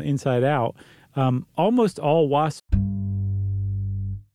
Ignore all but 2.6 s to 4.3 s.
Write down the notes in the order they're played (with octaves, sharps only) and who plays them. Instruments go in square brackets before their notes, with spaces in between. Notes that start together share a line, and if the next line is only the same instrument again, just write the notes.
[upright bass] G1 G2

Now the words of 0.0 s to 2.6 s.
the inside out, um, almost all wasp